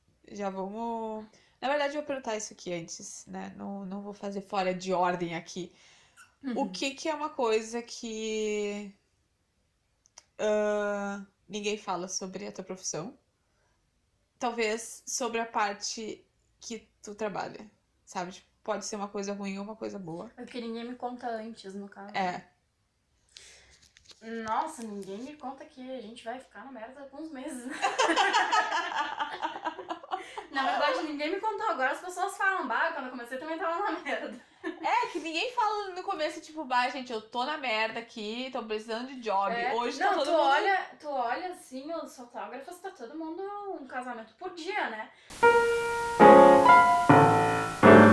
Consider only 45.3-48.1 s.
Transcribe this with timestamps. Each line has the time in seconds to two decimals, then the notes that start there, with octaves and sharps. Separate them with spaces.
45.43 A#4
46.20 F3 G#3 C#4
46.65 F5 B5
47.09 A1
47.83 G#2 F#3 G3 A3 D4